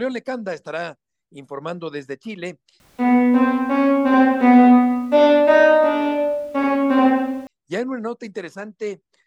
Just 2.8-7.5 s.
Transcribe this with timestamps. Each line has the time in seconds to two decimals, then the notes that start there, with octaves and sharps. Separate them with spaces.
2.99 B3
3.34 C4
3.70 C#4
4.06 C4
4.41 B3
5.12 D4
5.48 D#4
5.83 D4
6.55 C#4
6.90 C4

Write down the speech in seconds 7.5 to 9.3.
Ya en una nota interesante,